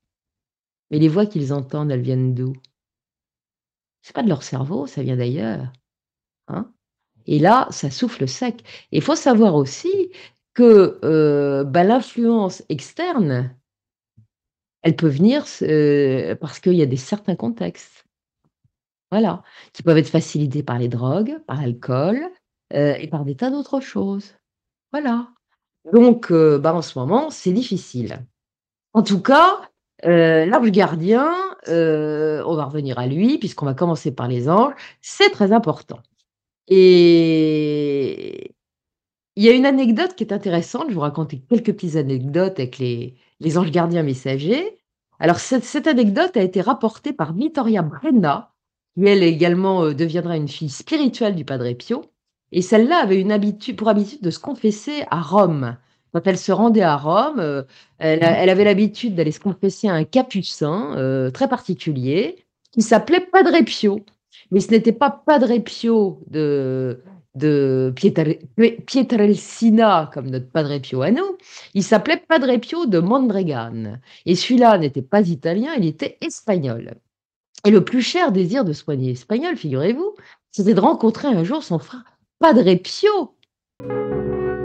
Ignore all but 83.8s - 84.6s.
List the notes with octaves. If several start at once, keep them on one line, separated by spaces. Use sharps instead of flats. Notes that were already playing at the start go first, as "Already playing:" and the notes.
Already playing: B2 G#3 C#4 G#4 B4
G#4
C#2 F#4
F#4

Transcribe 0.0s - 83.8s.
Mais les voix qu'ils entendent, elles viennent d'où? C'est pas de leur cerveau, ça vient d'ailleurs. Hein? Et là, ça souffle sec. Et il faut savoir aussi que euh, bah, l'influence externe, elle peut venir euh, parce qu'il y a des certains contextes. Voilà, qui peuvent être facilités par les drogues, par l'alcool, euh, et par des tas d'autres choses. Voilà. Donc, euh, bah, en ce moment, c'est difficile. En tout cas, Heu, l'ange gardien, heu, on va revenir à lui puisqu'on va commencer par les anges, c'est très important et il y a une anecdote qui est intéressante, je vais vous raconter quelques petites anecdotes avec les les anges gardiens messagers. Alors cette cette anecdote a été rapportée par Vittoria Brenna, qui elle également, heu, deviendra une fille spirituelle du Padre Pio et celle-là avait une habitude pour habitude de se confesser à Rome. Quand elle se rendait à Rome, heu, elle avait l'habitude d'aller se confesser à un capucin, heu, très particulier, qui s'appelait Padre Pio. Mais ce n'était pas Padre Pio de de Pietre Pie Pietrelcina comme notre Padre Pio à nous, il s'appelait Padre Pio de Mondregan et celui-là n'était pas italien, il était espagnol et le plus cher désir de ce poignet espagnol, figurez-vous, c'était de rencontrer un jour son frère Padre Pio